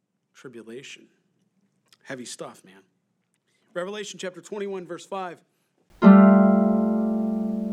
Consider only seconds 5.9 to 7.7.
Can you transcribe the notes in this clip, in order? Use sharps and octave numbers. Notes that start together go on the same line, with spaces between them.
G3 A3 F4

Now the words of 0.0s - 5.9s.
tribulation. Heavy stuff, man. Revelation chapter 21, verse 5.